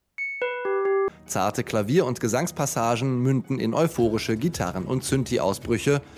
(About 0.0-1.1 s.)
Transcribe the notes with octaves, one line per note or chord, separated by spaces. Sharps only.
C#7
B4
G4
G4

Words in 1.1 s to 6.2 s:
Zarte Klavier- und Gesangspassagen münden in euphorische Gitarren- und Synthi-Ausbrüche.